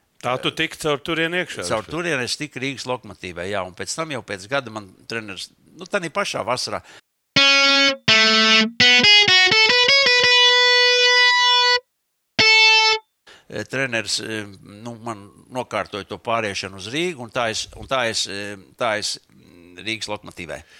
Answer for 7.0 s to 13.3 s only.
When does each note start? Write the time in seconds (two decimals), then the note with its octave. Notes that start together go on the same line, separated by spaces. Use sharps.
7.37 C#4
8.09 A3
8.81 B3
9.04 G#4
9.28 F#4
9.52 A4
9.70 B4
9.89 C#5
10.06 B4
10.24 B4
12.40 A4